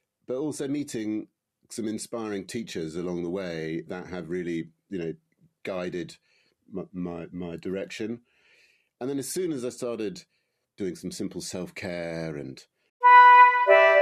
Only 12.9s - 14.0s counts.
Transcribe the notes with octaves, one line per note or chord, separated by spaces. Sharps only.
B4
G4 D5 E5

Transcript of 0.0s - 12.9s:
but also meeting some inspiring teachers along the way that have really, you know, guided my, my, my direction. And then as soon as I started doing some simple self care and